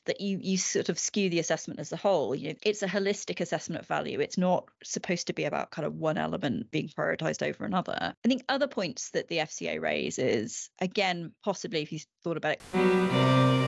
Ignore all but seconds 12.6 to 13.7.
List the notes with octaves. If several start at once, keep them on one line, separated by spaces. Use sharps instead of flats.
F#3 G3 B3
C3 A#4 D5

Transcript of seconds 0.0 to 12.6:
that you you sort of skew the assessment as a whole. You know, it's a holistic assessment of value. It's not supposed to be about kind of one element being prioritized over another. I think other points that the FCA raises, again, possibly if you thought about it,